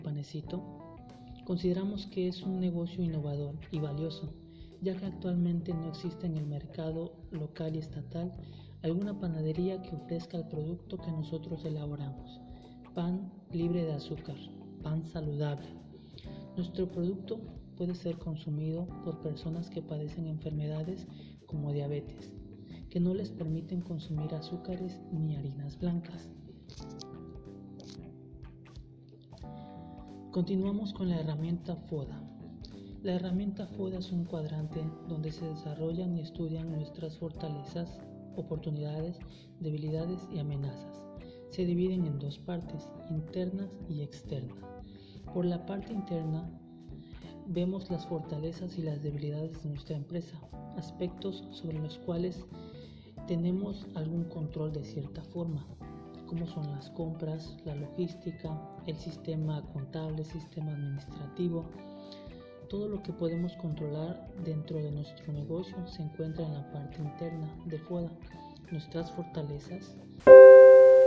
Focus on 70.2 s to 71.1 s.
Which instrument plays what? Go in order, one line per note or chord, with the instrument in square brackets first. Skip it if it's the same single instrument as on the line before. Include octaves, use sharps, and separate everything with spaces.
[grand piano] G4 C5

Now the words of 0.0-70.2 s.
Panecito, consideramos que es un negocio innovador y valioso, ya que actualmente no existe en el mercado local y estatal alguna panadería que ofrezca el producto que nosotros elaboramos, pan libre de azúcar, pan saludable. Nuestro producto puede ser consumido por personas que padecen enfermedades como diabetes, que no les permiten consumir azúcares ni harinas blancas. Continuamos con la herramienta FODA. La herramienta FODA es un cuadrante donde se desarrollan y estudian nuestras fortalezas, oportunidades, debilidades y amenazas. Se dividen en dos partes, internas y externas. Por la parte interna vemos las fortalezas y las debilidades de nuestra empresa, aspectos sobre los cuales tenemos algún control de cierta forma, como son las compras, la logística, el sistema contable, el sistema administrativo. Todo lo que podemos controlar dentro de nuestro negocio se encuentra en la parte interna de FODA, nuestras fortalezas